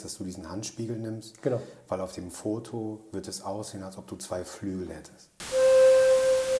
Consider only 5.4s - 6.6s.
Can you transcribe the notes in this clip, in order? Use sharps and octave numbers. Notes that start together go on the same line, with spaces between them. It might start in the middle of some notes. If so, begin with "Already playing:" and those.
C5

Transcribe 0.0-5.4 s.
dass du diesen Handspiegel nimmst, genau. weil auf dem Foto wird es aussehen, als ob du zwei Flügel hättest.